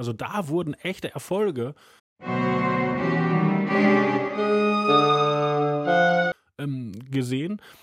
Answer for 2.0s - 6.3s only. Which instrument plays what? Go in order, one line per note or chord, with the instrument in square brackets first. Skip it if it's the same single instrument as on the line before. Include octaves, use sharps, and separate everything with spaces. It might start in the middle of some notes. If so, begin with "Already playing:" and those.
[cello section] D2 B2 F#3 F#4 C5
B2 E3 F#3 C#4 F#4 G4
D#3 G3 A3
C3 G#3 C#4 D4 G4 G#4
[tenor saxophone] G#3 [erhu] D#6
[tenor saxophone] D3
[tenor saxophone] F3 [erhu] F#5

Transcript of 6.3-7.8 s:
ähm, gesehen